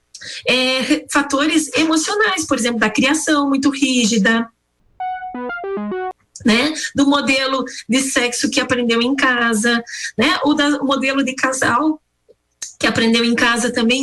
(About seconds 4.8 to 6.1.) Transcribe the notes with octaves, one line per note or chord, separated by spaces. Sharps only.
F#5
B3
F5
G4
G#3
F#4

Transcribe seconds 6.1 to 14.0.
né, do modelo de sexo que aprendeu em casa, né, ou do modelo de casal que aprendeu em casa também.